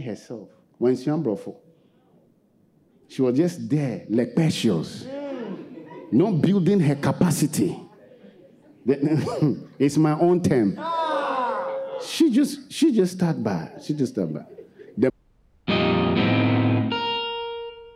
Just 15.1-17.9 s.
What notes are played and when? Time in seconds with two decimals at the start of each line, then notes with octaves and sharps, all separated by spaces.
15.68 F2 A#2 G3 D#4 D#5
16.16 A2 B3 C4 D4 D#4
16.92 A#4